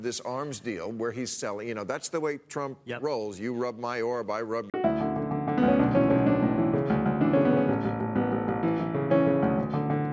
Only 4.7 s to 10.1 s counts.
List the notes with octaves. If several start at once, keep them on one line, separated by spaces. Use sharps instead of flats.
F#4
D2 E4
D3
D3
D3
D3
B3
D2
C#4
B1 D4
E3 C#4
B1 C#4
A2 D4
A2
E3
C#3
D2
D2
E3 D4
C#3 C#4
B3
C#3 C#4
A1
A1
A1
A1 B3
A1
A1
E3
E3
C#3
E3 C#4
C#3
D2
D2
D3
D3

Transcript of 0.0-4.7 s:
this arms deal where he's selling, you know, that's the way Trump yep. rolls. You rub my orb, I rub